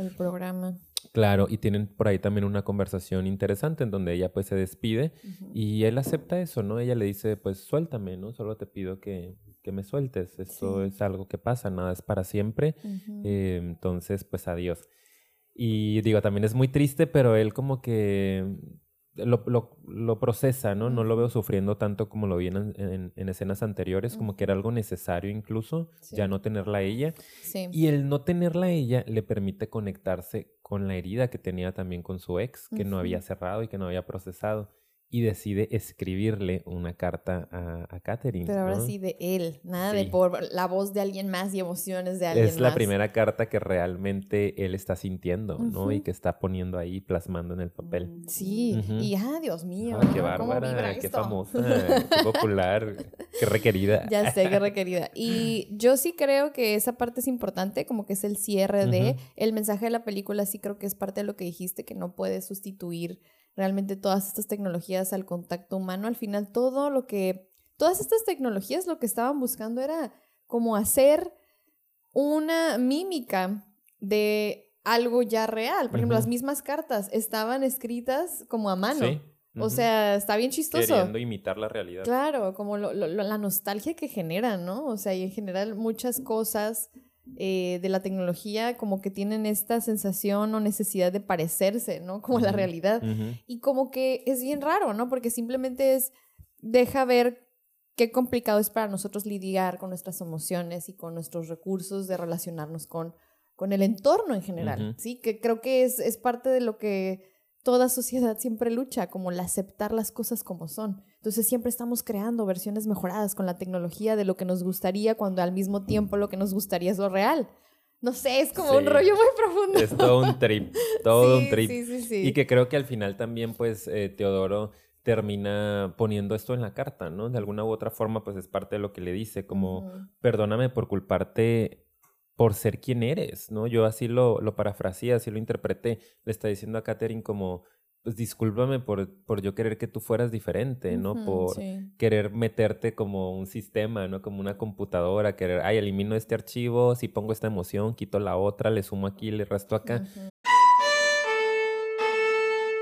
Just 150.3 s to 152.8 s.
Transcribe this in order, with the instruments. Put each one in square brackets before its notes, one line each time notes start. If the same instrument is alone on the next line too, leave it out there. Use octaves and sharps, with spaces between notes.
[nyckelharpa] B5
D5
A4
A4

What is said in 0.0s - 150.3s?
El programa. Claro, y tienen por ahí también una conversación interesante en donde ella pues se despide y él acepta eso, ¿no? Ella le dice, pues suéltame, ¿no? Solo te pido que que me sueltes. Esto es algo que pasa, nada es para siempre. Eh, entonces, pues adiós. Y digo, también es muy triste, pero él como que lo, lo, lo, procesa, ¿no? No lo veo sufriendo tanto como lo vi en, en, escenas anteriores, como que era algo necesario incluso, ya no tenerla ella. Y el no tenerla ella le permite conectarse con la herida que tenía también con su ex, que no había cerrado y que no había procesado y decide escribirle una carta a, a Catherine. Pero ahora sí de él, nada de por la voz de alguien más y emociones de alguien más. Es la primera carta que realmente él está sintiendo, ¿no? Y que está poniendo ahí, plasmando en el papel. Mm, sí, y ah, Dios mío. qué bárbara, qué famosa, qué popular, qué requerida. Ya sé, qué requerida. Y yo sí creo que esa parte es importante, como que es el cierre de el mensaje de la película, sí creo que es parte de lo que dijiste, que no puede sustituir realmente todas estas tecnologías al contacto humano. Al final, todo lo que, todas estas tecnologías lo que estaban buscando era como hacer una mímica de algo ya real. Por ejemplo, las mismas cartas estaban escritas como a mano. O sea, está bien chistoso. Queriendo imitar la realidad. Claro, como la nostalgia que genera, ¿no? O sea, y en general muchas cosas eh, de la tecnología como que tienen esta sensación o necesidad de parecerse, ¿no? Como la realidad. Y como que es bien raro, ¿no? Porque simplemente es, deja ver qué complicado es para nosotros lidiar con nuestras emociones y con nuestros recursos de relacionarnos con, con el entorno en general, ¿sí? Que creo que es, es parte de lo que toda sociedad siempre lucha, como el aceptar las cosas como son. Entonces siempre estamos creando versiones mejoradas con la tecnología de lo que nos gustaría cuando al mismo tiempo lo que nos gustaría es lo real. No sé, es como un rollo muy profundo. Es todo un trip, todo un trip. y que creo que al final también, pues, eh, Teodoro termina poniendo esto en la carta, ¿no? De alguna u otra forma, pues es parte de lo que le dice, como, perdóname por culparte por ser quien eres, ¿no? Yo así lo, lo parafraseé, así lo interpreté. Le está diciendo a Katherine como, pues discúlpame por, por yo querer que tú fueras diferente, ¿no? por querer meterte como un sistema, ¿no? Como una computadora, querer, ay, elimino este archivo, si pongo esta emoción, quito la otra, le sumo aquí, le resto acá.